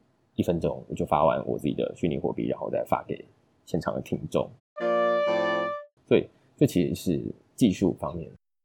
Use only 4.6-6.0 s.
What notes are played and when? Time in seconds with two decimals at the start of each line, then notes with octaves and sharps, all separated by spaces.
4.79 F3 A#3 F4 D5
5.26 A2 F3 C4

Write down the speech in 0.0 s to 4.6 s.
一分钟我就发完我自己的虚拟货币，然后再发给现场的听众。